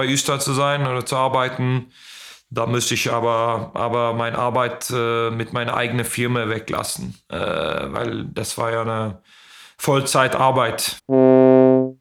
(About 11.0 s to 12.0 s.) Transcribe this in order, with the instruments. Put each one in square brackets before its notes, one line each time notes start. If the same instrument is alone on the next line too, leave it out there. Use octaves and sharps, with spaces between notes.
[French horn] C3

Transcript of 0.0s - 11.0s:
Üster zu sein oder zu arbeiten. Da müsste ich aber, aber meine Arbeit äh, mit meiner eigenen Firma weglassen, äh, weil das war ja eine Vollzeitarbeit,